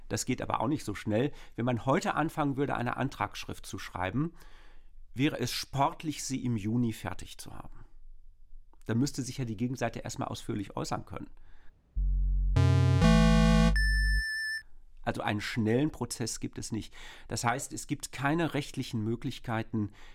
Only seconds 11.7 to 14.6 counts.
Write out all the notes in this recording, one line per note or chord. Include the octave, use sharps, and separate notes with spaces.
F#1
F#2 C3
G1 E3 A3
A6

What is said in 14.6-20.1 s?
Also einen schnellen Prozess gibt es nicht. Das heißt, es gibt keine rechtlichen Möglichkeiten,